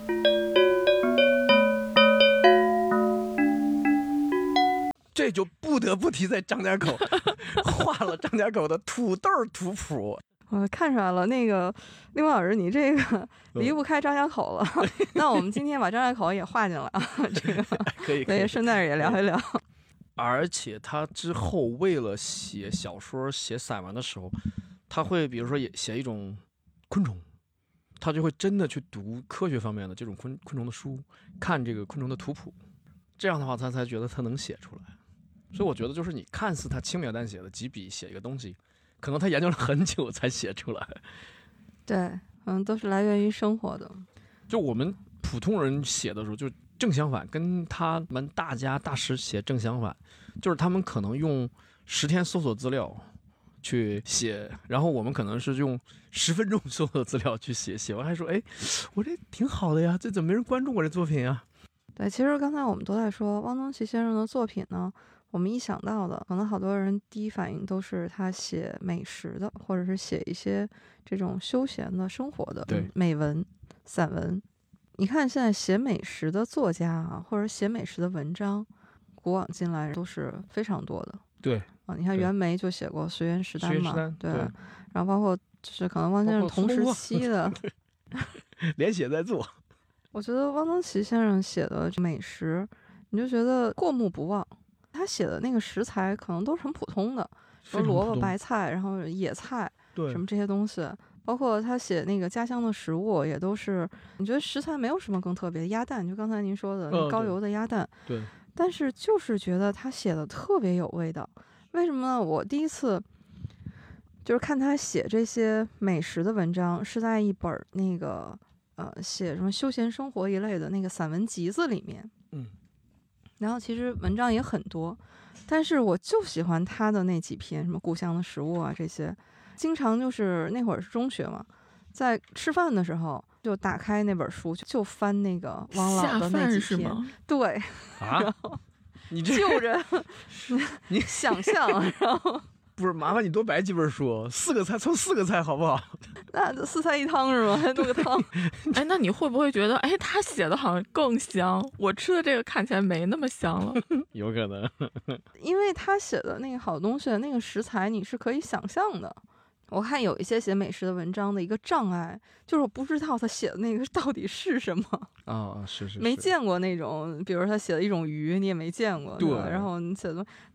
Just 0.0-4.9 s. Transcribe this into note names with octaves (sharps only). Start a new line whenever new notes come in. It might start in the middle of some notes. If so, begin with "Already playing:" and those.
Already playing: A3
F4
D5
F#4 C#5
D5
B3
C#5
A3 C#5
A3 C#5
C#5
F#4 F5
A3
D4
D4
F#4
F#5